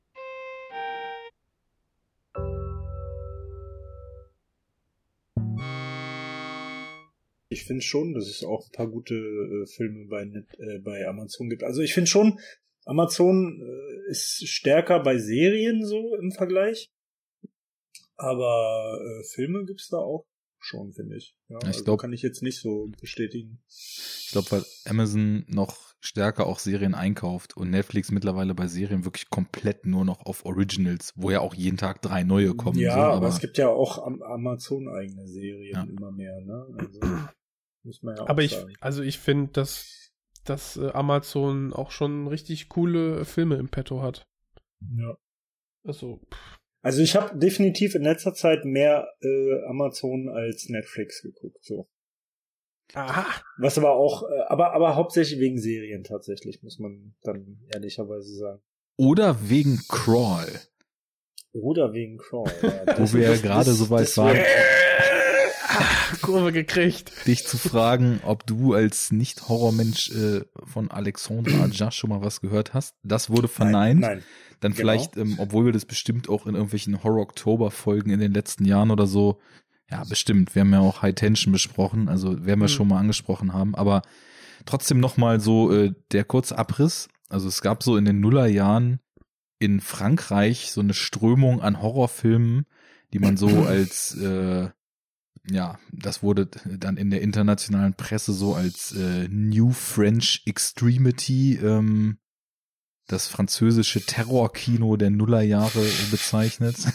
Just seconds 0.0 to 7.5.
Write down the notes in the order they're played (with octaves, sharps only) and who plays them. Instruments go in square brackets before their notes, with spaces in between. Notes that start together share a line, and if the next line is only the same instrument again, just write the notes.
[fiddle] C5
[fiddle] A#4 [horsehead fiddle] G5
[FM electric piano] C2 F2 G4 B4 C#5 E6
[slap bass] A2 F#3
[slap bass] C3 [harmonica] D#3 C#6